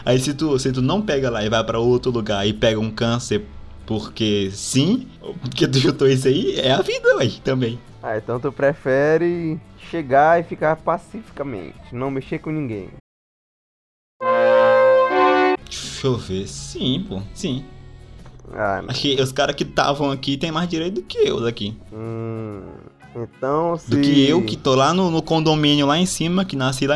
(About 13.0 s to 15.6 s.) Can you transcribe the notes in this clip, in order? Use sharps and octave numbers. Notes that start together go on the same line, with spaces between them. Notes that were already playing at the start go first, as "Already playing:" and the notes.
A#2 C5
D4 F#4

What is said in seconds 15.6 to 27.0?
Deixa eu ver. Sim, pô, sim. Ah, Acho que os caras que estavam aqui têm mais direito do que eu daqui. hum, então se... Do que eu que tô lá no, no condomínio lá em cima, que nasci lá